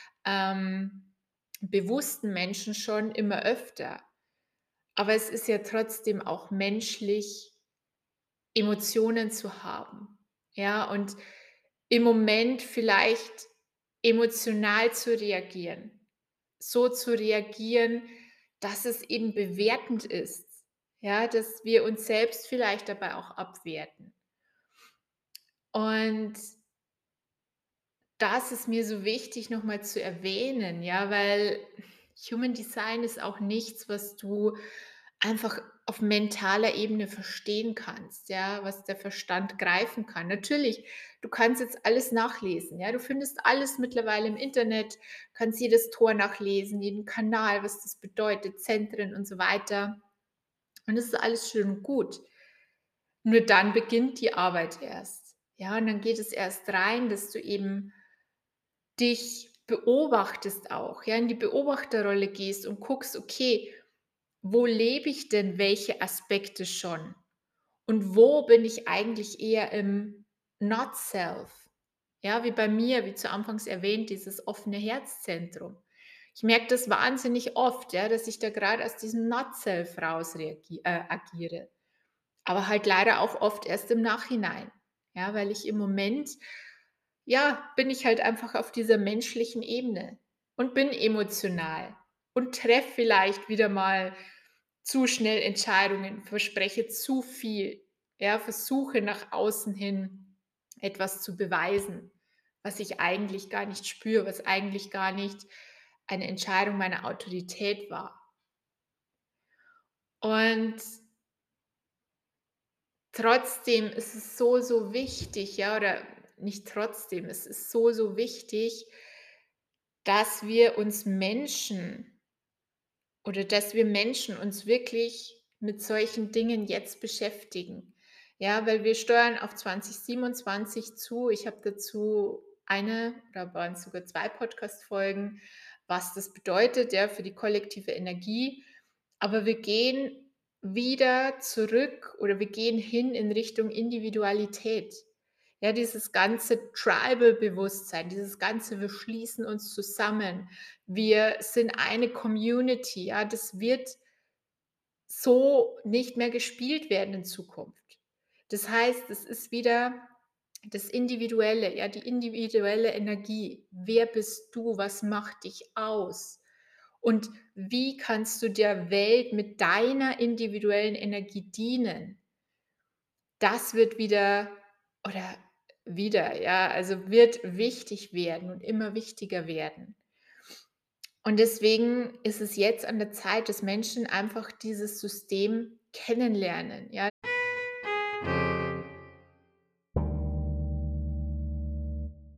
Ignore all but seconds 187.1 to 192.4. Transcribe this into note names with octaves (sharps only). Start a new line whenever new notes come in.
B4
G#4
F2 C#3 G4
D2 D#3 G3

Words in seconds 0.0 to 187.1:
ähm, bewussten Menschen schon immer öfter. Aber es ist ja trotzdem auch menschlich, Emotionen zu haben. Ja, und im Moment vielleicht emotional zu reagieren. So zu reagieren, dass es eben bewertend ist. Ja, dass wir uns selbst vielleicht dabei auch abwerten. Und das ist mir so wichtig nochmal zu erwähnen, ja, weil Human Design ist auch nichts, was du einfach auf mentaler Ebene verstehen kannst, ja, was der Verstand greifen kann. Natürlich, du kannst jetzt alles nachlesen, ja, du findest alles mittlerweile im Internet, kannst jedes Tor nachlesen, jeden Kanal, was das bedeutet, Zentren und so weiter. Und das ist alles schön und gut. Nur dann beginnt die Arbeit erst. Ja, und dann geht es erst rein, dass du eben dich beobachtest auch, ja, in die Beobachterrolle gehst und guckst, okay, wo lebe ich denn welche Aspekte schon? Und wo bin ich eigentlich eher im Not Self? Ja, wie bei mir, wie zu Anfangs erwähnt, dieses offene Herzzentrum. Ich merke das wahnsinnig oft, ja, dass ich da gerade aus diesem Not Self raus äh, agiere. Aber halt leider auch oft erst im Nachhinein. Ja, weil ich im Moment, ja, bin ich halt einfach auf dieser menschlichen Ebene und bin emotional und treffe vielleicht wieder mal zu schnell Entscheidungen, verspreche zu viel, ja, versuche nach außen hin etwas zu beweisen, was ich eigentlich gar nicht spüre, was eigentlich gar nicht eine Entscheidung meiner Autorität war. Und trotzdem ist es so, so wichtig, ja, oder nicht trotzdem, es ist so, so wichtig, dass wir uns Menschen oder dass wir Menschen uns wirklich mit solchen Dingen jetzt beschäftigen. Ja, weil wir steuern auf 2027 zu. Ich habe dazu eine oder waren sogar zwei Podcast-Folgen, was das bedeutet, ja, für die kollektive Energie. Aber wir gehen wieder zurück oder wir gehen hin in Richtung Individualität. Ja, dieses ganze Tribal-Bewusstsein, dieses ganze, wir schließen uns zusammen, wir sind eine Community, ja, das wird so nicht mehr gespielt werden in Zukunft. Das heißt, es ist wieder das Individuelle, ja, die individuelle Energie. Wer bist du? Was macht dich aus? Und wie kannst du der Welt mit deiner individuellen Energie dienen? Das wird wieder oder wieder, ja, also wird wichtig werden und immer wichtiger werden. Und deswegen ist es jetzt an der Zeit, dass Menschen einfach dieses System kennenlernen, ja,